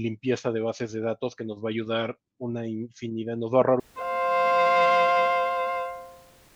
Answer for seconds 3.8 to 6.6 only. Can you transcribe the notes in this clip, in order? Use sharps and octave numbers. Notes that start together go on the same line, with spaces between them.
C5 F5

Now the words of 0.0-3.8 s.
limpieza de bases de datos que nos va a ayudar una infinidad, nos va a ahorrar